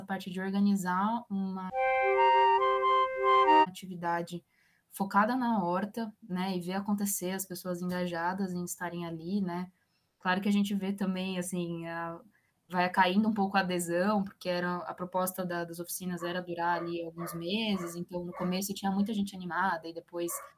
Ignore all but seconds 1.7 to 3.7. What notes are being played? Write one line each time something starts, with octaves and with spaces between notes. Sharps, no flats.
C5 G5
G4
A#5
G4
C5 C6
C6
C5
G4
C6
D#4 A#5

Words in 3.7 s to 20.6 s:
atividade focada na horta, né, e ver acontecer as pessoas engajadas em estarem ali, né. Claro que a gente vê também, assim, a, vai caindo um pouco a adesão, porque era a proposta da, das oficinas era durar ali alguns meses, então no começo tinha muita gente animada e depois